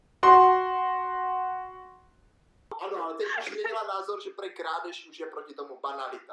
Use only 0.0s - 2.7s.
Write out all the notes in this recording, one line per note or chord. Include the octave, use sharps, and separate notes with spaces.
F#4 C6